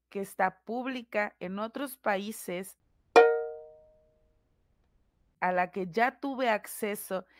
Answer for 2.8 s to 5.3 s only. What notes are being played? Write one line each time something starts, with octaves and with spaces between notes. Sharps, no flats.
A#4 D#5 F#5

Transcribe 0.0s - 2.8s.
que está pública en otros países